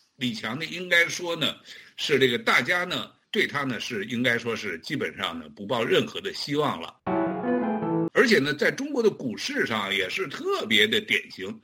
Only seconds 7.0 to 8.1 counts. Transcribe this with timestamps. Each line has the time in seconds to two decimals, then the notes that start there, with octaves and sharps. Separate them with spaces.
7.06 F#3 E4 F#4 G4 G#5 A5
7.27 G#4 F5
7.43 B3 F4 B4
7.62 A3 G#4 G5
7.82 E3 A4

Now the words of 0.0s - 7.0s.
李强呢，应该说呢，是这个大家呢，对他呢，是应该说是基本上呢，不抱任何的希望了。